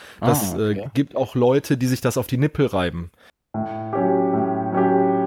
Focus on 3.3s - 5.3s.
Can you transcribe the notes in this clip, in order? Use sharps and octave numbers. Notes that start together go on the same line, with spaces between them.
A2
F#3 C#4 G4
A2
F#3 C#4 G4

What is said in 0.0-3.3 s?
Das ah, okay. äh, gibt auch Leute, die sich das auf die Nippel reiben.